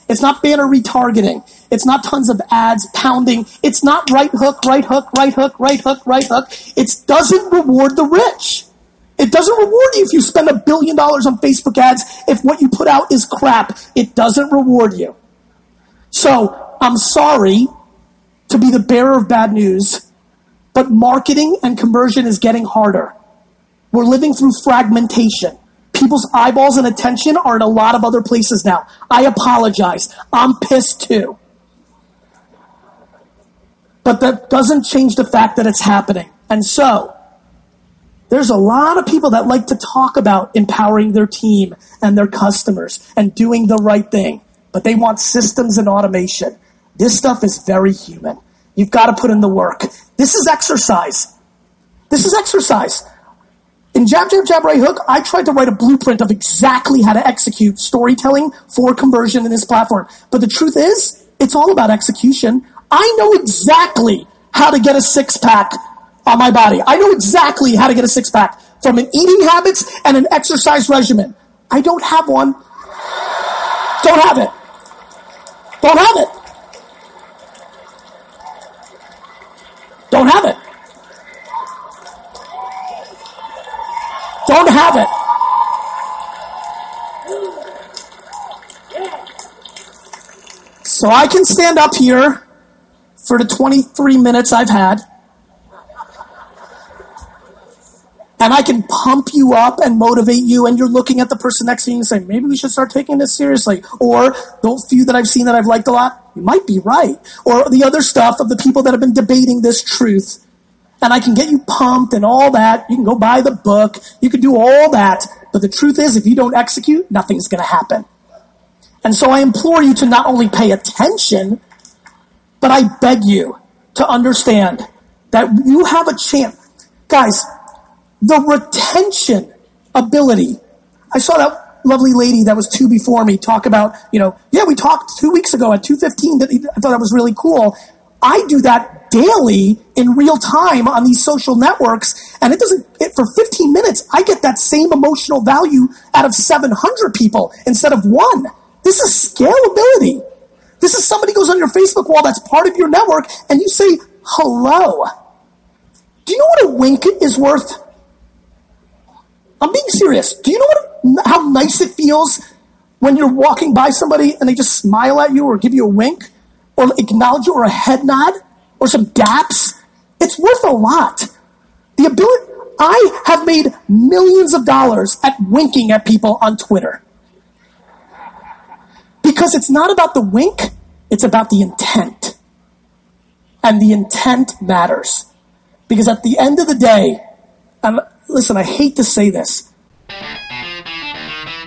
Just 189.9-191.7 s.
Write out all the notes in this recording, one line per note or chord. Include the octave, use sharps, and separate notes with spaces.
G3
D2
G#5
B2
F3
E3
D4
D#2
D#3
E3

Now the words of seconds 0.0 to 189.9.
It's not banner retargeting. It's not tons of ads pounding. It's not right hook, right hook, right hook, right hook, right hook. It doesn't reward the rich. It doesn't reward you if you spend a billion dollars on Facebook ads if what you put out is crap. It doesn't reward you. So, I'm sorry to be the bearer of bad news, but marketing and conversion is getting harder. We're living through fragmentation. People's eyeballs and attention are in a lot of other places now. I apologize. I'm pissed too. But that doesn't change the fact that it's happening. And so, there's a lot of people that like to talk about empowering their team and their customers and doing the right thing, but they want systems and automation. This stuff is very human. You've got to put in the work. This is exercise. This is exercise. In Jab, Jab, Jab, Right Hook, I tried to write a blueprint of exactly how to execute storytelling for conversion in this platform. But the truth is, it's all about execution. I know exactly how to get a six pack on my body. I know exactly how to get a six pack from an eating habits and an exercise regimen. I don't have one. Don't have it. Don't have it. Don't have it. Don't have it. So I can stand up here for the 23 minutes I've had and I can pump you up and motivate you, and you're looking at the person next to you and saying, maybe we should start taking this seriously. Or those few that I've seen that I've liked a lot, you might be right. Or the other stuff of the people that have been debating this truth. And I can get you pumped and all that. You can go buy the book. You can do all that. But the truth is, if you don't execute, nothing's going to happen. And so I implore you to not only pay attention, but I beg you to understand that you have a chance. Guys, the retention ability. I saw that lovely lady that was two before me talk about, you know, yeah, we talked two weeks ago at 215 that I thought that was really cool. I do that daily in real time on these social networks and it doesn't, it, for 15 minutes, I get that same emotional value out of 700 people instead of one. This is scalability. This is somebody goes on your Facebook wall that's part of your network and you say, hello. Do you know what a wink is worth? I'm being serious. Do you know what, how nice it feels when you're walking by somebody and they just smile at you or give you a wink? or acknowledge you or a head nod or some daps, it's worth a lot. The ability, I have made millions of dollars at winking at people on Twitter. Because it's not about the wink, it's about the intent. And the intent matters. Because at the end of the day, and listen, I hate to say this,